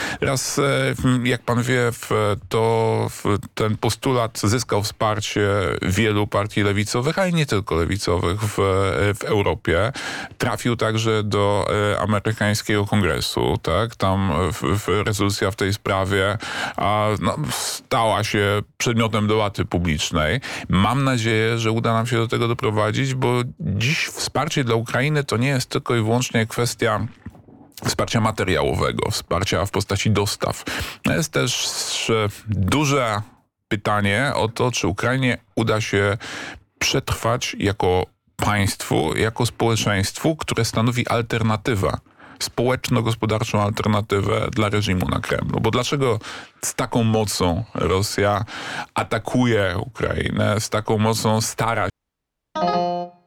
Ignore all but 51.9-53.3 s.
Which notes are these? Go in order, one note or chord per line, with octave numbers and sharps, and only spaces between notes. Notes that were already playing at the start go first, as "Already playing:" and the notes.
D#4
F3
G#4
F3